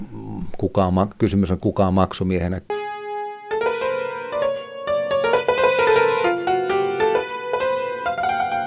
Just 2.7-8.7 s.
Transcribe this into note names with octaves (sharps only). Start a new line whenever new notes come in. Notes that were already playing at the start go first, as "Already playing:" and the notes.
Already playing: G#4
A4
A#4
B4
C5
D5
C#5
D5
C#5
A#4
B4
B4
C5
B4
A#4
A4
A#4
F4
F#4
G4
A4
B4
B4
C5
F5
F5
F#5
G5
F#5
G5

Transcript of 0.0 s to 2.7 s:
kukaan, kysymys on kukaan maksumiehenä.